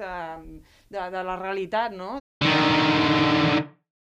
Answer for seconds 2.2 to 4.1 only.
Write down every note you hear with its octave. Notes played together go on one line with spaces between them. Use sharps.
D3 D#3